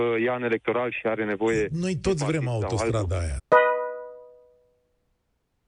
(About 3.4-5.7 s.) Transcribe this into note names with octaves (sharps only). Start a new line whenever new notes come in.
B4 D#5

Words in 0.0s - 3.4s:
e an electoral și are nevoie... Noi toți vrem autostrada aia.